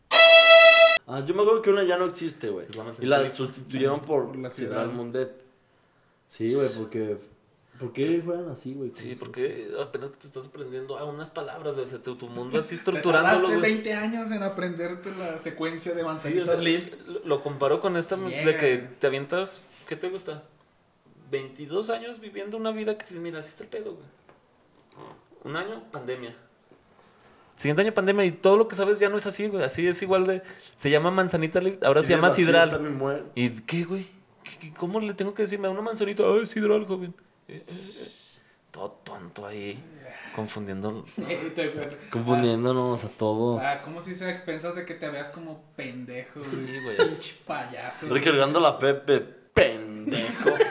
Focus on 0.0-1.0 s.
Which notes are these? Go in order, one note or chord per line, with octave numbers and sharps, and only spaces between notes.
E5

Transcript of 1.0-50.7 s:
Ah, yo me acuerdo que una ya no existe, güey. La Y la sustituyeron por, Por la Sidral. Mundet. Sí, güey, porque... ¿Por qué fueran así, güey? Sí, porque apenas te estás aprendiendo a unas palabras, güey. O sea, tu, tu mundo así estructurándolo, tardaste güey. 20 años en aprenderte la secuencia de Sí, o manzanitas sea, Lift. lo- Lo comparo con esta de que te avientas, ¿qué te gusta? 22 años viviendo una vida que dices, mira, así está el pedo, güey. Un año, pandemia. Siguiente año, pandemia, y todo lo que sabes ya no es así, güey. Así es igual de. Se llama manzanita, Lift, ahora se llama vacío sidral. ¿Y qué, güey? ¿Qué- qué- ¿Cómo le tengo que decir? Me da una manzanita. Ay, sidral, joven. Eh, eh, eh. Todo tonto ahí, confundiendo. Confundiéndonos a todos. Ah, ¿cómo si se a expensas de que te veas como pendejo, Sí, güey? güey. Pinche payaso. Recargando la Pepe, pendejo.